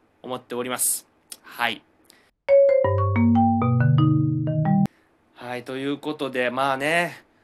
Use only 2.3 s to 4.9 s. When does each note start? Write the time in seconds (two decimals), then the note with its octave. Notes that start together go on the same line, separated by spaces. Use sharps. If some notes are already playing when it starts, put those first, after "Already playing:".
2.49 C#5
2.69 C5
2.85 G2
2.98 C#6
3.16 A#3
3.35 G5
3.62 B2
3.81 D3
3.98 D#4
4.47 D#3
4.65 G3